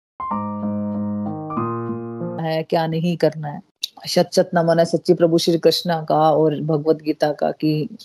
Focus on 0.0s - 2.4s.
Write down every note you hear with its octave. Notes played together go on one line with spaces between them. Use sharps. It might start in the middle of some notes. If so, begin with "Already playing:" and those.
C6
G#2 A#5 D6
G#2
G#2
D#3
D6
A#2 C6 D#6
A#2
F3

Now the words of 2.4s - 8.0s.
है, क्या नहीं करना है। सत सत नमन है सच्ची प्रभु श्री कृष्णा का और भगवत गीता का कि